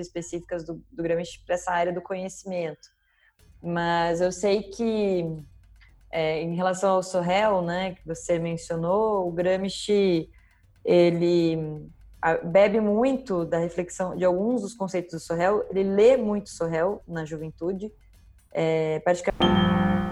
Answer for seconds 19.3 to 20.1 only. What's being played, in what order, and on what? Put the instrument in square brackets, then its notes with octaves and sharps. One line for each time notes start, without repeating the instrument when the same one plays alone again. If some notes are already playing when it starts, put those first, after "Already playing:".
[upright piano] A#1 G2 G7